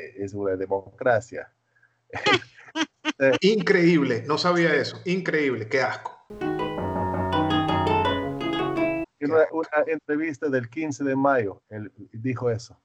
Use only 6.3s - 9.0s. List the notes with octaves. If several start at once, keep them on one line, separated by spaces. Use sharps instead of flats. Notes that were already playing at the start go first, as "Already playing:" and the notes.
Already playing: G#3
D#3 F#4
G#3 B4
F#2
F#2
F#2
D#3 B4
D#3 G#4
F#2 G#4
G#3 A4
C#4 B4
C#3
E3 G#4
G#4
C#3 F#4
E3 E4